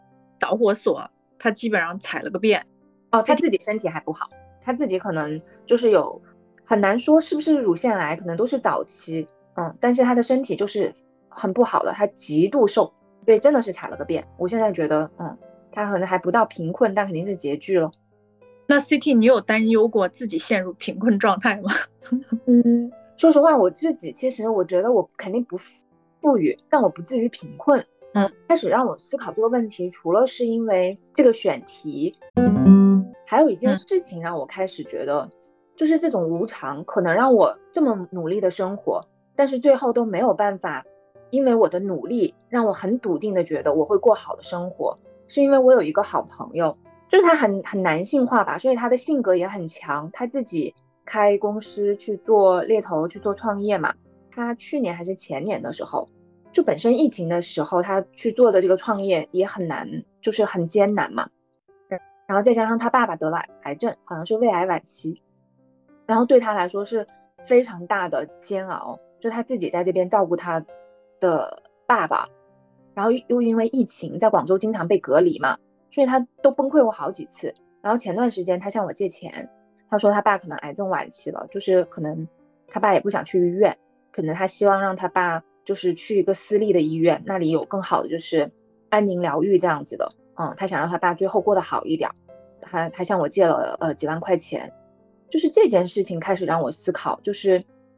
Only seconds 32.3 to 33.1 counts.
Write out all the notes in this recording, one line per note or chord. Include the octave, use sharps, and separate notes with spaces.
B3
G#3
C3
G3